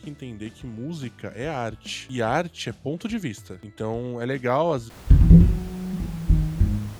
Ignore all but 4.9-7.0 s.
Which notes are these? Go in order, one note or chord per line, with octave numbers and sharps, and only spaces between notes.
C#3
D#3
E3
F#3
E3
D#3
G#2